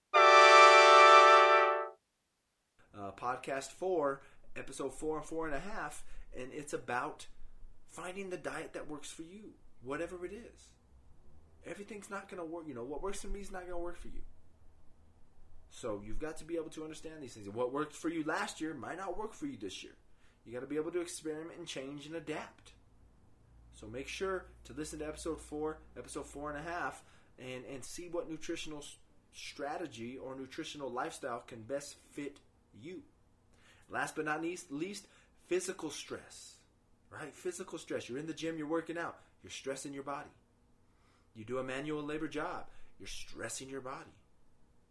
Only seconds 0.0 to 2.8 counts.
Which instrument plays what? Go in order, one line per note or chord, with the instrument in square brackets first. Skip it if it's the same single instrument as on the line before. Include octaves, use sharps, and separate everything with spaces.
[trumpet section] F#4 G4 A4 D5 E5 D6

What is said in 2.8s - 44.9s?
uh, podcast four, episode four and four and a half, and it's about finding the diet that works for you, whatever it is. Everything's not going to work. You know what works for me is not going to work for you. So you've got to be able to understand these things. What worked for you last year might not work for you this year. You got to be able to experiment and change and adapt. So make sure to listen to episode four, episode four and a half, and and see what nutritional strategy or nutritional lifestyle can best fit you. Last but not least, least physical stress. Right? Physical stress. You're in the gym, you're working out, you're stressing your body. You do a manual labor job, you're stressing your body.